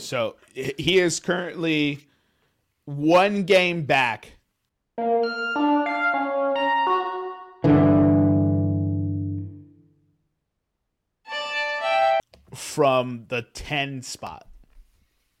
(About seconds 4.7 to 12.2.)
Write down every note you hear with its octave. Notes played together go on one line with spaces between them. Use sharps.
A#3
F6
D4
F5
C#4
A#5
F#4
G2 D3 E3
D5 A5
E5 G5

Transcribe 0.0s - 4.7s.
to. So he is currently one game back